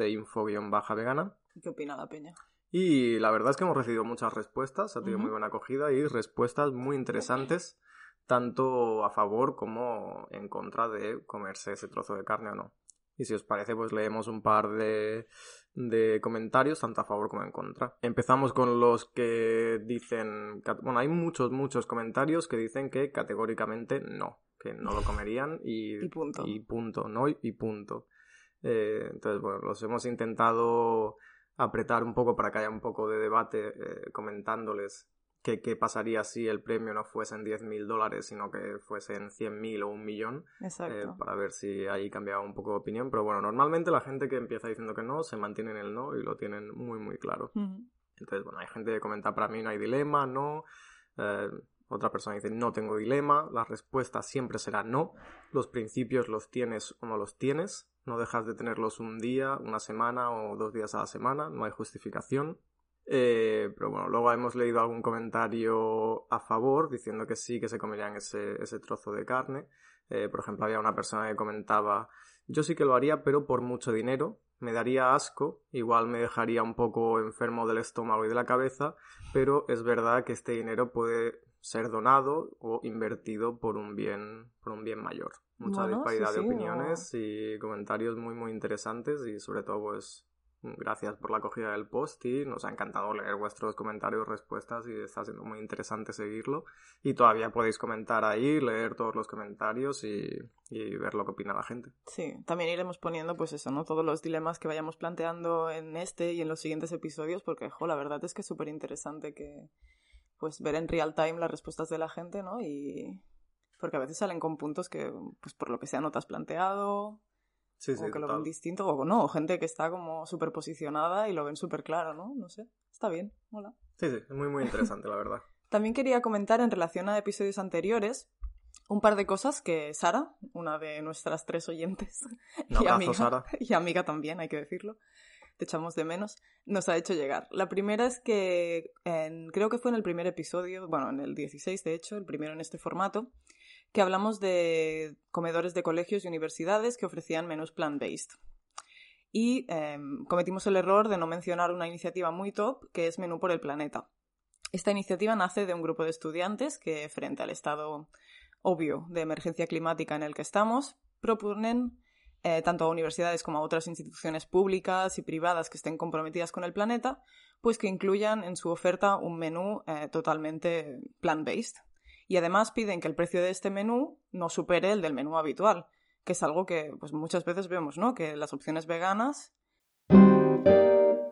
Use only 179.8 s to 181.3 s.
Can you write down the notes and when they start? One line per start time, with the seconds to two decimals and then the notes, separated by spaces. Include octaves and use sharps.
180.10 D#3 G3 C4 F#4 C5
180.66 A#3 D#4 G4 D5